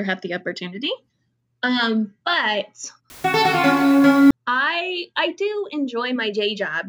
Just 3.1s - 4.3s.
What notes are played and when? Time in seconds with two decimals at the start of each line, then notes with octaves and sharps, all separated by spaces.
3.24 F#4
3.34 A4
3.45 F#4
3.54 F4
3.64 C#4
4.04 C#4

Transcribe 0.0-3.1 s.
had the opportunity. Um, but